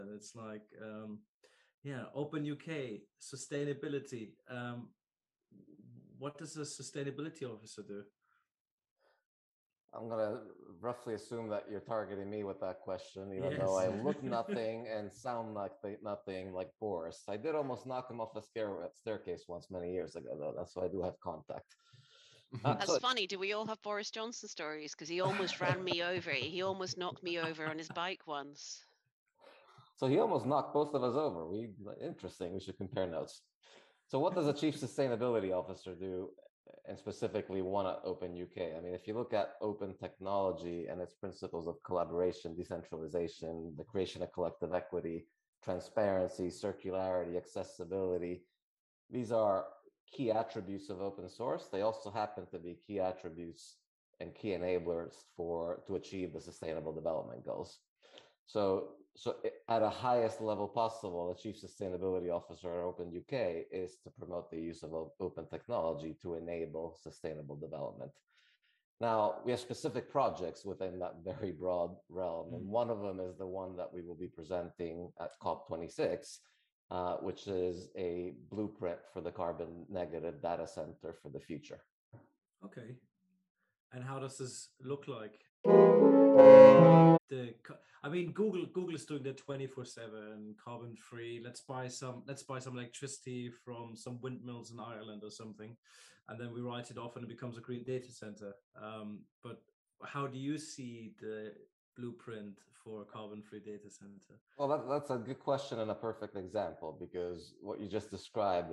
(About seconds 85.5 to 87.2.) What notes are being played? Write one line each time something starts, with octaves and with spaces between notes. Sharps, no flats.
F3 G#3 A#3 G4 B4
C#4 A4
A2 C#3 C5
E3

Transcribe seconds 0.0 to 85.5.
And it's like, um, yeah, Open UK, sustainability. Um, what does a sustainability officer do? I'm gonna roughly assume that you're targeting me with that question, even though I look nothing and sound like nothing like Boris. I did almost knock him off a staircase once many years ago, though. That's why I do have contact. Uh, That's so- funny. Do we all have Boris Johnson stories? Because he almost ran me over. He almost knocked me over on his bike once. So he almost knocked both of us over. We interesting. We should compare notes. So what does a chief sustainability officer do, and specifically one at Open UK? I mean, if you look at open technology and its principles of collaboration, decentralization, the creation of collective equity, transparency, circularity, accessibility, these are key attributes of open source. They also happen to be key attributes and key enablers for to achieve the sustainable development goals. So, so at a highest level possible, the chief sustainability officer at Open UK is to promote the use of open technology to enable sustainable development. Now, we have specific projects within that very broad realm, and one of them is the one that we will be presenting at COP26, uh, which is a blueprint for the carbon negative data center for the future. Okay. And how does this look like?